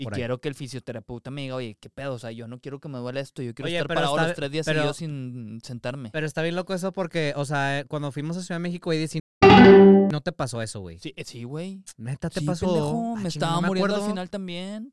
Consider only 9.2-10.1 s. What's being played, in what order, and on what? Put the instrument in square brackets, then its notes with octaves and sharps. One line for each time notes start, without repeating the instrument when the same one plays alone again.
[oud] G4
G#4
B3
G3